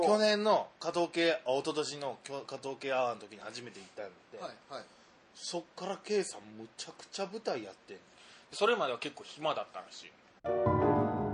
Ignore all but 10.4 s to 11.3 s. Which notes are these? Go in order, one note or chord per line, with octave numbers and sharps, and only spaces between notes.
F#4 A#4 D5 F5
A1 D#3 F#4 F5 B5
A#3 D4 F4 G#4 E5 F#5
G#2
C#2